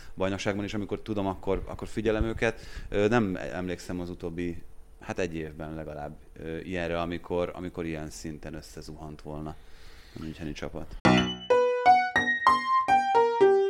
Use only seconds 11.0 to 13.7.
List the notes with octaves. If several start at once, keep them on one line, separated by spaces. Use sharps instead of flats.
B1
F#7
B4
F#5
A#6
C6
G5
A#4
G4